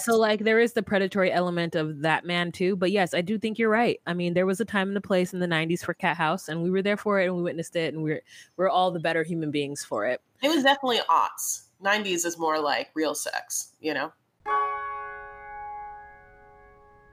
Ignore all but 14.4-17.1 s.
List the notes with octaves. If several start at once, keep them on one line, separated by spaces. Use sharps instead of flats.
G#4 C#5 F#5